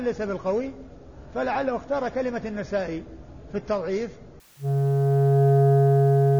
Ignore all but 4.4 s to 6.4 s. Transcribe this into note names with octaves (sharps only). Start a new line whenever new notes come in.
C#3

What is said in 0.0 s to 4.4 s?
ليس بالقوي فلعله اختار كلمة النسائي في التضعيف